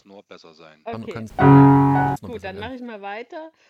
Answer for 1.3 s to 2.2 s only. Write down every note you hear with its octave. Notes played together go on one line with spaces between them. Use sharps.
F#2 C#3 F#3 F#5
F#5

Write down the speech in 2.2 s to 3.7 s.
gut, dann mache ich mal weiter.